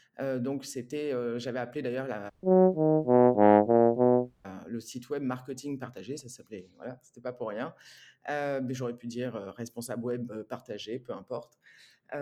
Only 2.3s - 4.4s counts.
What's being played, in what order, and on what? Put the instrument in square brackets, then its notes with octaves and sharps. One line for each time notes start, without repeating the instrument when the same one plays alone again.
[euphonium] F#3
D#3
B2
G#2
A#2
B2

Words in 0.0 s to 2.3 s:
Euh, donc c'était, euh, j'avais appelé d'ailleurs